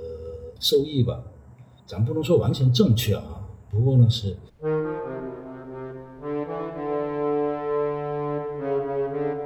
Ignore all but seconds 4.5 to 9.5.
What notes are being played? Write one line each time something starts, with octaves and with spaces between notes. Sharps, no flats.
D#3
F3
C3
B2
C3
C3
D3
E3
D3
C#3
C#3
D3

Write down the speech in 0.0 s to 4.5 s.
收益吧，咱不能说完全正确啊，不过呢是。